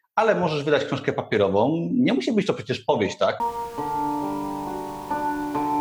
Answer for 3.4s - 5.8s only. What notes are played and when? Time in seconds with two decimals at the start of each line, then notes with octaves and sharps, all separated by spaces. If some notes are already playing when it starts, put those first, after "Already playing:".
Already playing: A#3
3.78 D3
4.22 G3
4.67 F#4
5.11 D4
5.55 D3